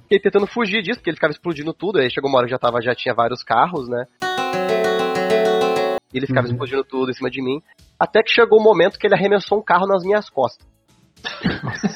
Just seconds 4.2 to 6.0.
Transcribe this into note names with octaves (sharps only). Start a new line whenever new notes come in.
F#4
C4
F#3
A3
F#4
C4
F#3
A3
F#4
C4
F#3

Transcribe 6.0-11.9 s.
E ele ficava Uhum. explodindo tudo em cima de mim. Até que chegou o momento que ele arremessou um carro nas minhas costas.